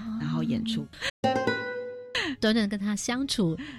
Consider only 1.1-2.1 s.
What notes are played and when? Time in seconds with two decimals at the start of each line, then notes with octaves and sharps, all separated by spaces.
1.24 C4
1.35 C5
1.47 B4